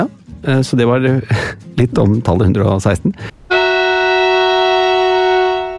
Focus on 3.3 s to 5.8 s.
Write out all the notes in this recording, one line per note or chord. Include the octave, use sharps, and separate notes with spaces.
F#4 E5 A#5